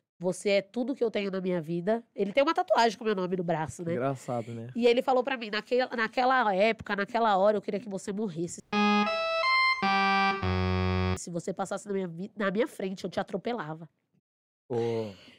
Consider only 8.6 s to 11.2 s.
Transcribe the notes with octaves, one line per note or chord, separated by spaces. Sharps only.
G#3
E5
C6
G3
F#2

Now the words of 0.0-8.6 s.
Você é tudo que eu tenho na minha vida. Ele tem uma tatuagem com meu nome no braço, né? Engraçado, né? E ele falou para mim, naquela, naquela época, naquela hora, eu queria que você morresse.